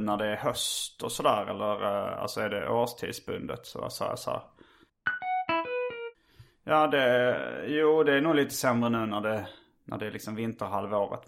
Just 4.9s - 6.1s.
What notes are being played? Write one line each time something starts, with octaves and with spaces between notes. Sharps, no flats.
F#6
F#5
E4
B4
A#4